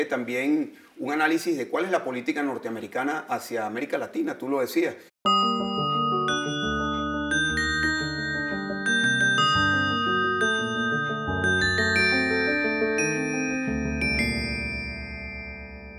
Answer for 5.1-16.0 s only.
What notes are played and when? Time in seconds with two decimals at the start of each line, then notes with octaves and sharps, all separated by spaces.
5.25 G3 D#6
5.42 A#3
5.60 G3
5.78 D3
5.94 A#3
6.12 F#4
6.28 D4 F#6
6.46 D3
6.63 D2
6.80 D4
6.98 D4
7.14 D4
7.31 D#3 G6
7.49 D#2
7.57 A#6
7.66 D#2
7.83 D#4 A#6
8.00 D3
8.17 A3
8.35 D4
8.51 G3
8.70 G3
8.86 A#3 G6
9.03 C3 G6
9.20 G3 G6
9.38 D3 D#6
9.55 G2
9.73 C4
9.90 A#3
10.06 F#3
10.24 F#3
10.41 A3 G6
10.59 A#2
10.75 A#2
10.92 D3
11.09 A3
11.27 F#2
11.43 F#3 G6
11.61 F#2 A6
11.78 A3 A#6
11.96 F#3 D7
12.12 C4
12.30 A4
12.47 D4
12.64 A3
12.81 A3
12.98 D#3 D#7
13.16 C4
13.33 C4
13.51 C4
13.67 D2
13.85 D2
14.01 C2 D7
14.18 A#2 C7